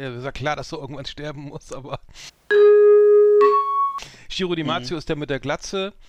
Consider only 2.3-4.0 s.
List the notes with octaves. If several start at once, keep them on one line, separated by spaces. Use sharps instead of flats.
G#4
C#6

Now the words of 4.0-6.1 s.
Shiro Di Marzio ist der mit der Glatze,